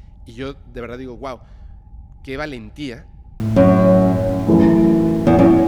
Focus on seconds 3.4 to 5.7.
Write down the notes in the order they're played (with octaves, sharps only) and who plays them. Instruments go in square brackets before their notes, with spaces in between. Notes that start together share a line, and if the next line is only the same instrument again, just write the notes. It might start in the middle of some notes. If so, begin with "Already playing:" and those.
Already playing: [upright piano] A2
[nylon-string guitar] F#2
[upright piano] F#2 E3 A3
[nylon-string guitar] E2
F#2